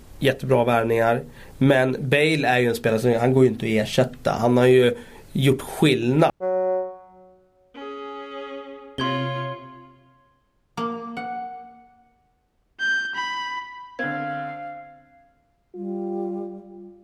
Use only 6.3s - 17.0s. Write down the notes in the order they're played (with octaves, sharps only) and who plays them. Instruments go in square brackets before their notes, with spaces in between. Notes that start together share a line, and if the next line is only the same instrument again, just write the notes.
[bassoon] F#3
[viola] C#4 G#4
[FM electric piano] C3 [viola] F4 C#5 [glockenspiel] C6 G#6 G7
[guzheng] A#3
F#5
[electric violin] G6
B5
[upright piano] D3 C4 [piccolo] F5 [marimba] G#6
[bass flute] G3 [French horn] F4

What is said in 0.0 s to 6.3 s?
jättebra värvningar. Men Bale är ju en spelare som han går ju inte att ersätta. Han har ju gjort skillnad.